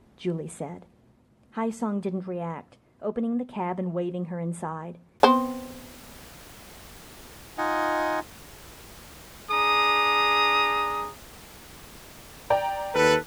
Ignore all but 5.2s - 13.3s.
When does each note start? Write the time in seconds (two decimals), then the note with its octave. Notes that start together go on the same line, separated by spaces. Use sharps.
5.23 B3 C4 C5
7.58 D#4 F4 D#5 F#5 G#5
9.51 D4 G#4 A#5 D#6
12.50 D5 G5 A#5
12.94 D#2 A4 B4